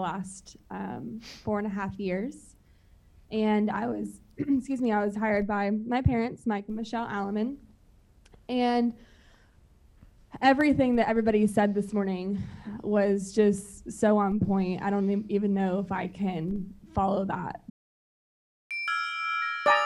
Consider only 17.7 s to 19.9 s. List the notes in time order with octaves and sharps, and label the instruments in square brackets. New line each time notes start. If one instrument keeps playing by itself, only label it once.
[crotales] D7
E6 F6 G#6
A#6
[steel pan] D5 G#5 A#5 [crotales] D#6 A6 D7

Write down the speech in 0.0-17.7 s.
last um, four and a half years. And I was, excuse me, I was hired by my parents, Mike and Michelle Alleman. And everything that everybody said this morning was just so on point. I don't even know if I can follow that.